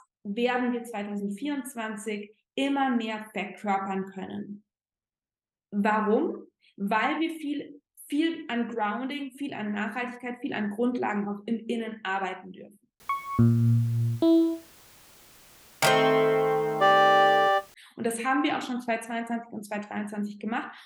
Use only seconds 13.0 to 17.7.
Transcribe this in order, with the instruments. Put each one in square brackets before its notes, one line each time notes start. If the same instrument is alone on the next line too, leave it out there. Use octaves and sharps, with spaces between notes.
[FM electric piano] C#6
A#2
E4
[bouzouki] D#3 A3 C4
[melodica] G4 D5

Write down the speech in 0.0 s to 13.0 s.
werden wir 2024 immer mehr verkörpern können. Warum? Weil wir viel viel an Grounding, viel an Nachhaltigkeit, viel an Grundlagen auch im Innen arbeiten dürfen.